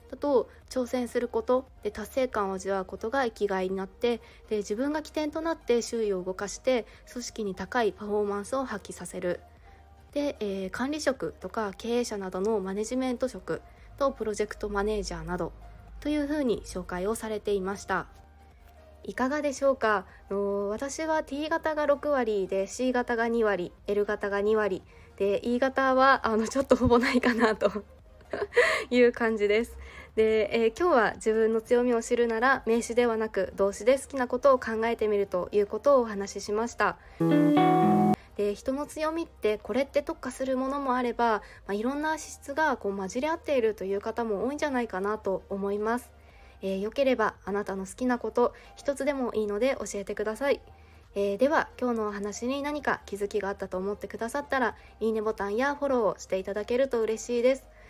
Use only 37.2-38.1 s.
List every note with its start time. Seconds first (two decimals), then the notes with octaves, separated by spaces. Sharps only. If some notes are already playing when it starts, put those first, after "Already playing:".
Already playing: E3 G#4
37.31 D4
37.57 E3 F#4
37.82 G#2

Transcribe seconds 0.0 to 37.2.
だと挑戦することで達成感を味わうことが生きがいになってで自分が起点となって周囲を動かして組織に高いパフォーマンスを発揮させる。で、えー、管理職とか経営者などのマネジメント職とプロジェクトマネージャーなどというふうに紹介をされていました。いかがでしょうか？私は T 型が6割で C 型が2割 L 型が2割 で E 型はあのちょっとほぼないかなと いう感じです。で、えー、今日は自分の強みを知るなら名詞ではなく動詞で好きなことを考えてみるということをお話ししました。